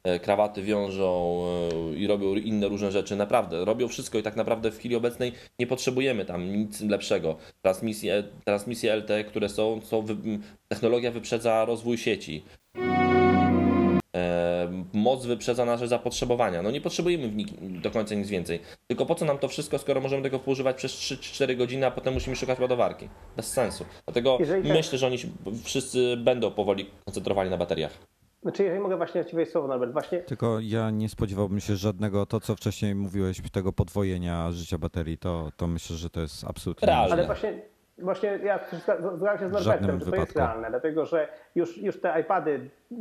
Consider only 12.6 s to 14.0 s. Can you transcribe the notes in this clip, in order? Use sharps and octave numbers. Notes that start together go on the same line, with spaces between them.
F#2 D#3 G3 B3 F#4
F4